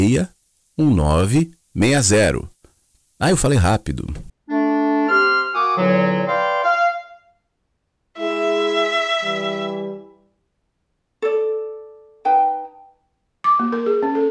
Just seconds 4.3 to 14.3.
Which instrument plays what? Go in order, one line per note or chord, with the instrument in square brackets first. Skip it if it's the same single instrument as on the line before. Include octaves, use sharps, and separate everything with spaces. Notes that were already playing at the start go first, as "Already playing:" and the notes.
[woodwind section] A3 D4
C3 G4 C6 F6
A#3 F#4 F#5 G#5 D6 D#6
E2 A#2 D3 F#3
B4 D5 F5 G5 C6
F5
[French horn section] G#3 E4 G#4 [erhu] E5
[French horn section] E3 G3
[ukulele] A4 D5
D#4 B4 G5 A5
[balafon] D6
A#3
A#4
G#4
C#4
A4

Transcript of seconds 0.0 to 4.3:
1960. Ah, eu falei rápido.